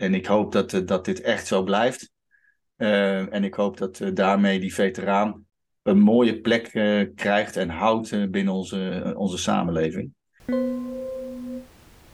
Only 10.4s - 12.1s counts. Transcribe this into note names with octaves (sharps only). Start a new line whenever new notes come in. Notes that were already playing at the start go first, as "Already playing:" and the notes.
B3 C5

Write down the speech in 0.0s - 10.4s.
En ik hoop dat, uh, dat dit echt zo blijft. Uh, en ik hoop dat uh, daarmee die veteraan een mooie plek krijgt en houdt binnen onze, onze samenleving.